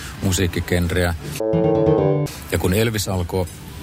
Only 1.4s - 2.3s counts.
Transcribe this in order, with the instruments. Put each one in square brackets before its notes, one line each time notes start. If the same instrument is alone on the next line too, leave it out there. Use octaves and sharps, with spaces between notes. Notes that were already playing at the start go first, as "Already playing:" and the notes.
Already playing: [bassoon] A2
[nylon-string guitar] E3
D#3
D3
D#3
[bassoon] G2 [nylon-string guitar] D3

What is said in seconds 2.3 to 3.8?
Ja kun Elvis alkoi